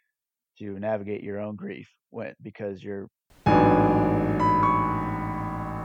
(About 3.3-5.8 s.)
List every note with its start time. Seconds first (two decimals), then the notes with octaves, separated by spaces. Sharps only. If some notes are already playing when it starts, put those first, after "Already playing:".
3.46 A1 G#2 F#3 B3 D4 G#5
4.40 B5
4.63 C#6